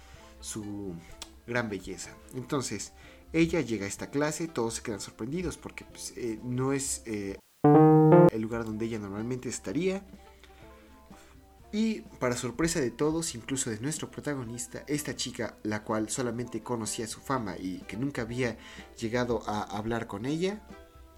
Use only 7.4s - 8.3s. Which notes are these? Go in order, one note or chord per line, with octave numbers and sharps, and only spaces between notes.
D3
D#3
F3